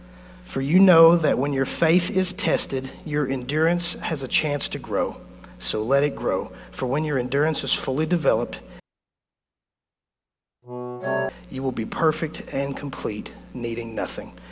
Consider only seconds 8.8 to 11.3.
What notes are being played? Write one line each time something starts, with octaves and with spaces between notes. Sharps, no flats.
B2
C3 G3 A3 C#5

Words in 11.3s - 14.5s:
you will be perfect and complete, needing nothing.